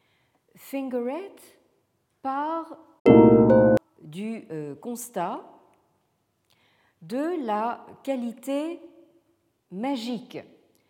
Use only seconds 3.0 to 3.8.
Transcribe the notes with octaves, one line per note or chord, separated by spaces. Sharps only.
C2 A#2 A3 D#4 F#4 A#4
C5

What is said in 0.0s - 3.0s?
Fingeret part